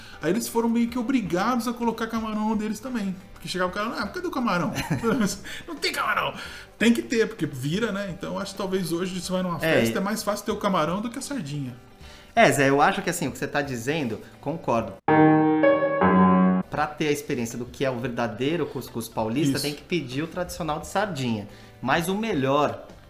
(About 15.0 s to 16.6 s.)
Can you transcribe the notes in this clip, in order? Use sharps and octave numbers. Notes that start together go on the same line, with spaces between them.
D#3
C#5
F#2